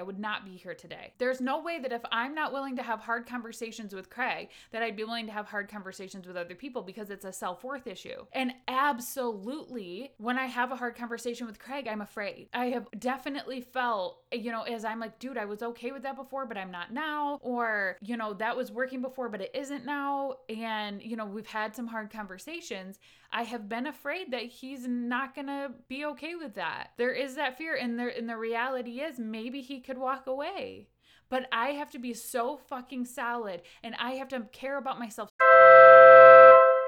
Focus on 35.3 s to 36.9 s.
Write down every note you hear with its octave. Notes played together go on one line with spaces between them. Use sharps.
C5 E5